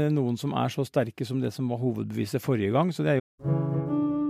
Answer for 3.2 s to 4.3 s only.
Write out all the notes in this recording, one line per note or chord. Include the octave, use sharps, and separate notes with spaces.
C#3 E3
D4